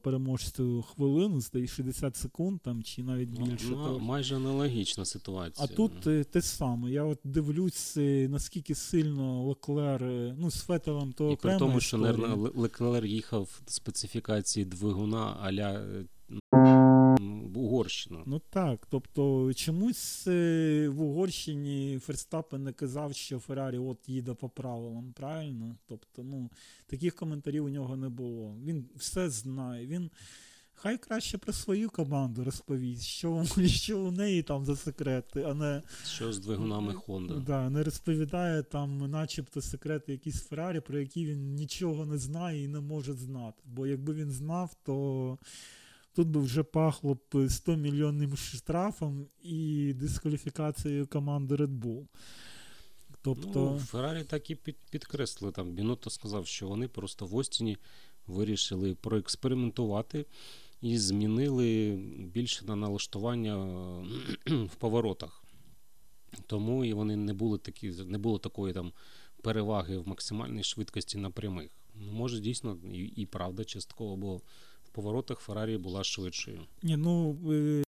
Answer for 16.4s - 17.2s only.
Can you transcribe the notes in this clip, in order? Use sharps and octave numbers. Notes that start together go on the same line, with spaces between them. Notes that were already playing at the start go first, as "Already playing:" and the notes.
C3